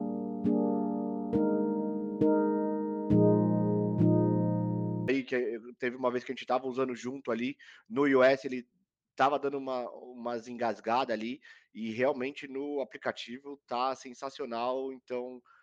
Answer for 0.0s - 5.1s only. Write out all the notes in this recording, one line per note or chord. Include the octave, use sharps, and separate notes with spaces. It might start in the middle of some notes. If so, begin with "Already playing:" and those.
Already playing: G3 A#3 D4 G#4
G3 A#3 D4 G#4
G#3 D#4 A#4
G#3 D#4 A#4
A#2 F3 G#3 D#4
A#2 F3 G#3 D#4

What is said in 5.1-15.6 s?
aí, que teve uma vez que a gente estava usando junto ali, no iOS ele estava dando uma, umas engasgadas ali, e realmente no aplicativo tá sensacional, então...